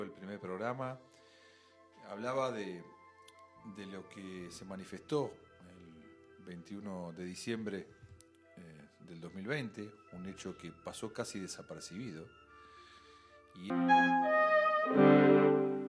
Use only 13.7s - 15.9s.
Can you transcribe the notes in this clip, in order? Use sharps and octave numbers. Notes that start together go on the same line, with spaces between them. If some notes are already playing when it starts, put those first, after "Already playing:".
Already playing: F3 C4
G#5
D#5
D3 G3 C4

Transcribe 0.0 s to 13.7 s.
el primer programa, hablaba de, de lo que se manifestó el 21 de diciembre del 2020, un hecho que pasó casi desapercibido. Y